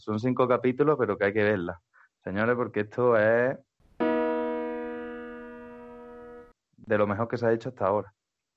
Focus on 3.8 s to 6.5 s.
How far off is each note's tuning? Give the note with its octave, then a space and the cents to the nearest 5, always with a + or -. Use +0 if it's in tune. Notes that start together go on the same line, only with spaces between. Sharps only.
B3 -45 D#4 +35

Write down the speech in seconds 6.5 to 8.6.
de lo mejor que se ha hecho hasta ahora.